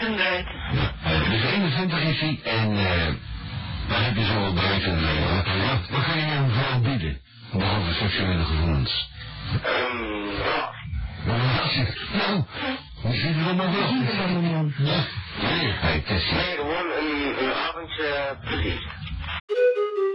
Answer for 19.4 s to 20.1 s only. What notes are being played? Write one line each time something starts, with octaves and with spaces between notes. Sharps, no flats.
G#4
B4
G#4
G4